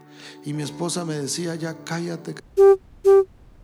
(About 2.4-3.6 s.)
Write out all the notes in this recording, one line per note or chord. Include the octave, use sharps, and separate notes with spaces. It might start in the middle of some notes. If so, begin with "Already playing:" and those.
G4
G4